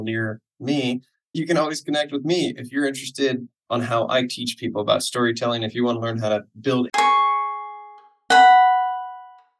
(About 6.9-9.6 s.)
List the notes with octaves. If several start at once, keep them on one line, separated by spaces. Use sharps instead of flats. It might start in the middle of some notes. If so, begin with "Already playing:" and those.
G#4 C#6
F#5 B5